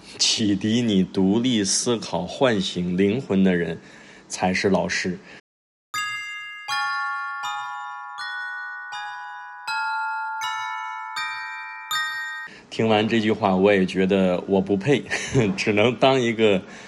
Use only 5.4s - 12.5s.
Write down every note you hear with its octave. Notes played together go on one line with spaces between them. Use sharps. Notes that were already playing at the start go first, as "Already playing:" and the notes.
D#6 G#6 C7 F7
G#5 C#6 F6 A6
G#5 B5 D#6
D6 F#6 A#6
G#5 B5 D#6 G#6
A5 C#6 F6 G#6
B5 E6 A6 C#7
D#6 G6 A#6 D7
D#6 G6 A#6